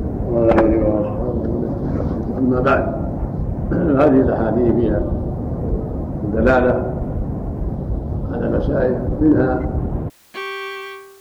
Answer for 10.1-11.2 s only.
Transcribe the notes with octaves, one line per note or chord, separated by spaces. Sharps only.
G4 C#6